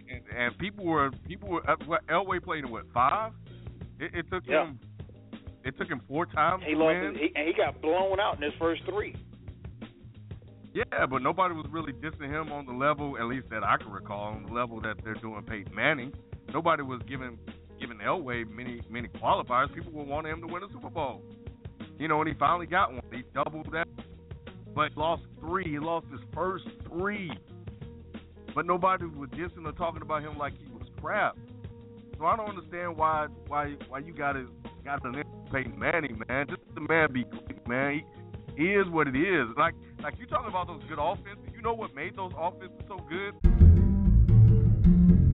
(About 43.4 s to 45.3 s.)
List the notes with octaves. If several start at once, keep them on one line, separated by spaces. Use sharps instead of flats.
A#3
E2
G3
A1
A2
D3
G#2
F3
F1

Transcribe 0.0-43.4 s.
And, and people were people were uh, what Elway played in what five? It, it took Yeah. him. It took him four times He to lost, win. his, he, and he got blown out in his first three. Yeah, but nobody was really dissing him on the level, at least that I can recall, on the level that they're doing Peyton Manning. Nobody was giving giving Elway many many qualifiers. People were wanting him to win a Super Bowl. You know, and he finally got one. He doubled that, but lost three. He lost his first three. But nobody was dissing or talking about him like he was crap. So I don't understand why why why you got to got to Peyton Manning, man. Just the man be great, man. He is what it is. Like like you talking about those good offenses. You know what made those offenses so good?